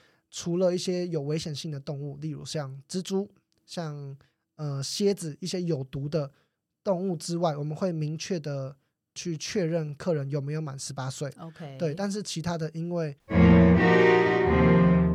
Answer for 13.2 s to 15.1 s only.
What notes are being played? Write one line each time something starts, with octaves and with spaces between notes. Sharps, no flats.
E2 A2 E3 F3 A#3 C#5
A#2 F3 D#4 F#4 G4 A#4
D#2 C3 F3 A#3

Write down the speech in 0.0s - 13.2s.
除了一些有危险性的动物，例如像蜘蛛、像呃蝎子，一些有毒的。动物之外，我们会明确的去确认客人有没有满十八岁。OK，对，但是其他的，因为